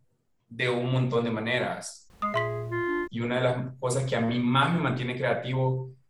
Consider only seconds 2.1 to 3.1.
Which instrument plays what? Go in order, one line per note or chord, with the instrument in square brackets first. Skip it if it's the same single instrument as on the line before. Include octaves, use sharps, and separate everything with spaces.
[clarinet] G#3 [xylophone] D#6 [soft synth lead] C7
[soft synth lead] A#2 [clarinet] G#4 [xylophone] E5 C6 B6
[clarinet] F4
[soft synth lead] D4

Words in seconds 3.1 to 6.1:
Y una de las cosas que a mí más me mantiene creativo